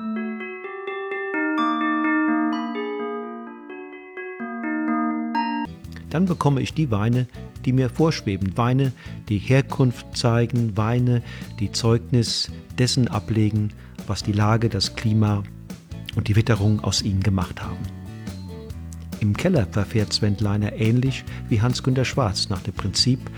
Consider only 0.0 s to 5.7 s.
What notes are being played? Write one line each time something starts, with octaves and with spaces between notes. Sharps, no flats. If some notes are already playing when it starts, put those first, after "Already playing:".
Already playing: A3 E6
F#4
F#4
G4
G4
G4
D#4
A#3 D6
D#4
D#4
A#3
D4 B5
G#4
A#3
F4
D4
F#4
F#4
F#4
A#3
D#4
A#3
A#3
D4 A#5